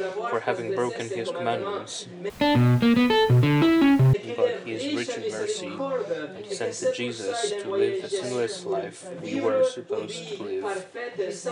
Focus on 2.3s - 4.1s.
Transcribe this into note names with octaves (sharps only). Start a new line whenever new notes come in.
D4
B2
A#3
B3
A4
B2
D3
E4
C#4
C3